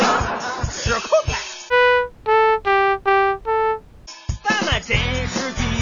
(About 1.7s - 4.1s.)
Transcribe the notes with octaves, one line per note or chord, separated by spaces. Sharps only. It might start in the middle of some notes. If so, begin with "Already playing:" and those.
Already playing: B4
A4
G4
G4
A4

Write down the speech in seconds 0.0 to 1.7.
吃口饭，